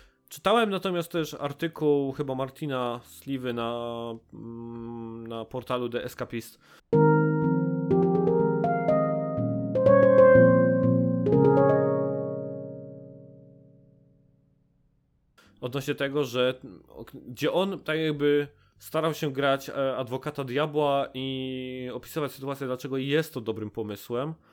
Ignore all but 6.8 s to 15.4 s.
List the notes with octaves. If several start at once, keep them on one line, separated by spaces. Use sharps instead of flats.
D#3 G#3 C4 A#4
F3 C4
F3 C4 G4
G4
G#4
A#4
D#3 G#3 C4
F5
D#3 G#3 C4 D#5
A#2 G3 C#4
C5
A#2 G3 C#4 C#5
C5
C5
A#2 F3 C4
A#2 F3 C4
G#4
C#3 G#3 C#4 A#4
G#4
C#5
D#5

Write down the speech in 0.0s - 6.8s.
Czytałem natomiast też artykuł chyba Martina Sliwy na, mm, na portalu The Escapist